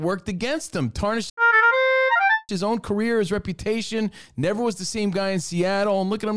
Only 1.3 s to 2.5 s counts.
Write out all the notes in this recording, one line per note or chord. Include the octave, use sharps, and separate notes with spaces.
A#4
A4
A#4
C5
A#5
F5
G5
A5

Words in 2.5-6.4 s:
his own career, his reputation. Never was the same guy in Seattle. And look at him